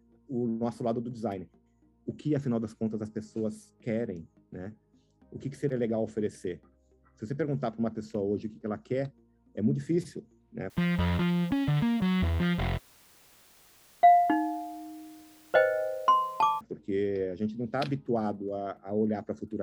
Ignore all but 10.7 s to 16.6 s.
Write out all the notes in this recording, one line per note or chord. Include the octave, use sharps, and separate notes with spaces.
F3
F2
F3
C#4
D3
A#3
F#3
E2
F3
F1
F5
D#4
B4 C5 D#5 G5
C6
A5 D6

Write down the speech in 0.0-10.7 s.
o nosso lado do design. O que, afinal das contas, as pessoas querem, né? O que, que seria legal oferecer? Se você perguntar para uma pessoa hoje o que, que ela quer, é muito difícil, né?